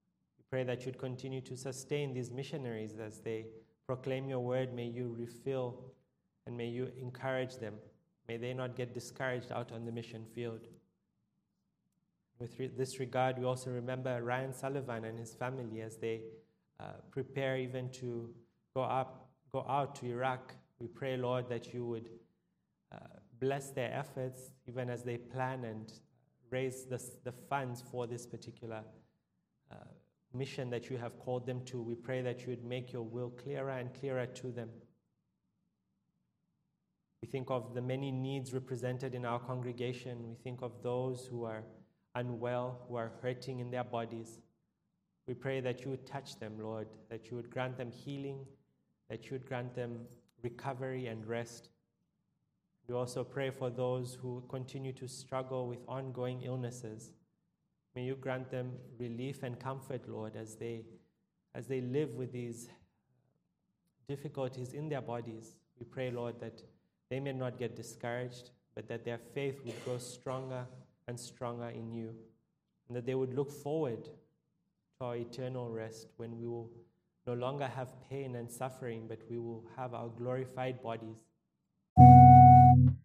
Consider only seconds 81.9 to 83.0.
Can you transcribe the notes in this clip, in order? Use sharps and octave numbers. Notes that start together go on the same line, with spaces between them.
F#2 C3 B3 F#5